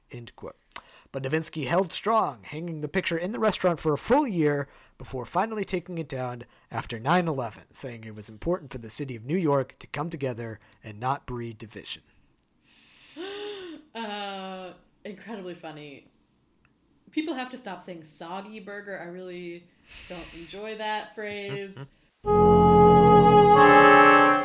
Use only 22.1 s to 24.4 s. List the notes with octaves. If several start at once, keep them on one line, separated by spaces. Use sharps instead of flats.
F1 C#3 G#4
D3 C4 C#5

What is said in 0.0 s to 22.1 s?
end quote. But Novinsky held strong, hanging the picture in the restaurant for a full year before finally taking it down after 9 11, saying it was important for the city of New York to come together and not breed division. Uh, incredibly funny. People have to stop saying soggy burger. I really don't enjoy that phrase.